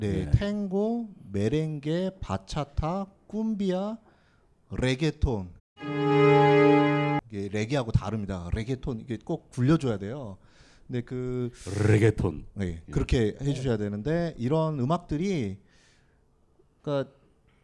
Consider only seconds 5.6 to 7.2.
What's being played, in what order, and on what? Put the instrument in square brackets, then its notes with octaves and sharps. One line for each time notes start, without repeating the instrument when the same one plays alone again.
[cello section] D3 G#4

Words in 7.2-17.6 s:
이게 레게하고 다릅니다. 레게톤 이게 꼭 굴려줘야 돼요. 근데 그 레게톤. 네, 그렇게 해주셔야 되는데 이런 음악들이 그러니까